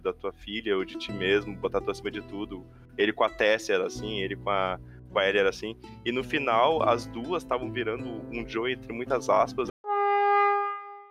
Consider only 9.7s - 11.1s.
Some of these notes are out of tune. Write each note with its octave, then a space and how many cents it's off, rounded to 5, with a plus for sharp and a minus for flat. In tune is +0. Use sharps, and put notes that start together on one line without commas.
G#4 -40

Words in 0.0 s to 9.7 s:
da tua filha ou de ti mesmo, botar tu acima de tudo. Ele com a Tess era assim, ele com a, com a Ellie era assim. E no final, as duas estavam virando um Joe entre muitas aspas.